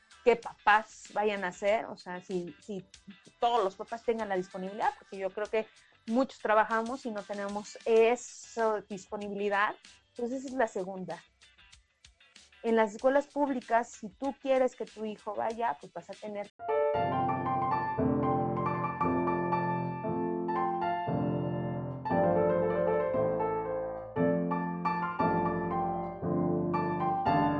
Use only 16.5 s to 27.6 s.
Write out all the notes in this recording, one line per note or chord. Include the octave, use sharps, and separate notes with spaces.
F5
A4 D5
G1 F2 C3 F5 A5
G5 C6
A5 D6
G5 C6
C6
A5 D6
F1 F2 D3 A3
G5 C6
C6
A5 D6
C6
A5 D6
F1 F2 C3 F3 A5 D6
A5 D6
A5 D6
F2 F3 A3
A5
G5 C6
F5 A5
F1 F2 D3 A3
A5
A1 G2 F3 A3 D5 G5
C5 F5
A4 D5
C5
A4
D5
C5
A4 D5
C5
A1 A2 A3 C5
A4
C5
F2 F3 A3 A4 D5
A5 D6
A5 D6
C6 F6
A1 G2 F3 A3 A5 D6
A5 D6
G5 C6
G1 F2 D3 F3 A3
A5 D6
G5 C6
A1 G2 D3 F5 A5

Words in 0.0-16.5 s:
qué papás vayan a hacer, o sea, si, si todos los papás tengan la disponibilidad, porque yo creo que muchos trabajamos y no tenemos esa disponibilidad. Entonces esa es la segunda. En las escuelas públicas, si tú quieres que tu hijo vaya, pues vas a tener